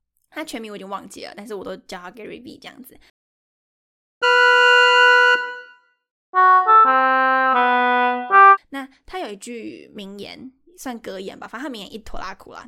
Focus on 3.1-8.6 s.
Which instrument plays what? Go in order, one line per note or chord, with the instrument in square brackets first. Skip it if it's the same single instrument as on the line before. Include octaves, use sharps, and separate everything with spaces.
[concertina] B4 F6 F#6
[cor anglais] F#4
A4
C4
B3
G4